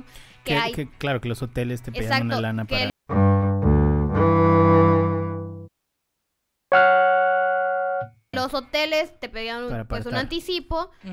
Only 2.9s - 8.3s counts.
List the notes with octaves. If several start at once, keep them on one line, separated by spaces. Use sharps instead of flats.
G2
D2
G2 E3
C#5 F#5 F6 F#6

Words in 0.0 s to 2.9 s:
Que, Que, hay. que, claro, que los hoteles te Exacto, una lana que para...